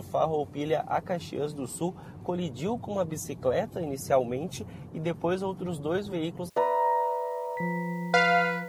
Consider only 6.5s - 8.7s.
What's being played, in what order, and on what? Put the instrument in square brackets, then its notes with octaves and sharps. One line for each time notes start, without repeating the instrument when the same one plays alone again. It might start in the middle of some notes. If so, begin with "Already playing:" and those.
[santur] B4 A#5 [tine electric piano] D5 E5
[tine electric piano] F3 B6
[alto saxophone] B4 [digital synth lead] F5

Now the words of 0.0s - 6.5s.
Farroupilha a Caxias do Sul, colidiu com uma bicicleta inicialmente e depois outros dois veículos